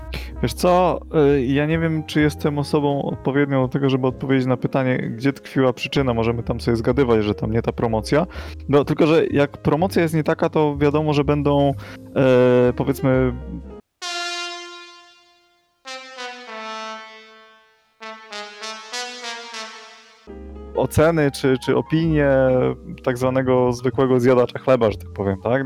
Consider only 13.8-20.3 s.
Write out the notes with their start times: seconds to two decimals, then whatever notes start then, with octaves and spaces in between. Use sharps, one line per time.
14.02 F4
15.86 C4
16.17 B3
16.48 A3
18.01 A3
18.31 G#3
18.62 A3
18.93 B3
19.23 A#3
19.53 A3